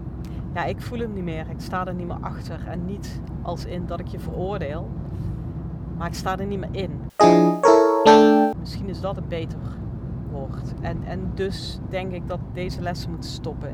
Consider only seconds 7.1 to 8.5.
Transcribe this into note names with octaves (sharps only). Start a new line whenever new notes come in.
F3 D4 E4 G#4 D#5
E4 A4 A#4 C#5
A3 D4 A4 G5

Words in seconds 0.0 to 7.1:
ja, ik voel hem niet meer. Ik sta er niet meer achter. En niet als in dat ik je veroordeel. Maar ik sta er niet meer in.